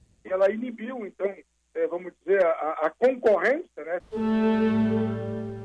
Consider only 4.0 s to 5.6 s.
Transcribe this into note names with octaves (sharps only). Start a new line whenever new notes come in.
A2 G3 A3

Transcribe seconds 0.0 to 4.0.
ela inibiu, então, é, vamos dizer, a, a concorrência, né?